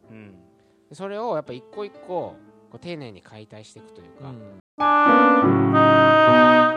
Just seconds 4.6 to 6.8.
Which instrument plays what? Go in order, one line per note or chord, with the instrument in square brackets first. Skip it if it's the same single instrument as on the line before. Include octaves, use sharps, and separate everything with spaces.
[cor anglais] D4 [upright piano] G#5
[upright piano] A#3 B3 C#4
A2 C#3 F#3
[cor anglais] D#4
[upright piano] B2